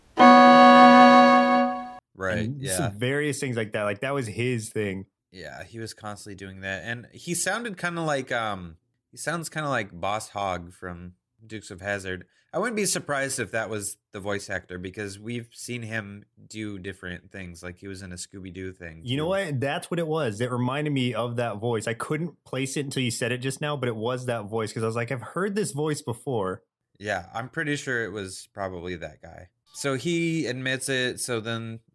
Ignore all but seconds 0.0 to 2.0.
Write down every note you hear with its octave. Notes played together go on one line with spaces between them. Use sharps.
B3 C#5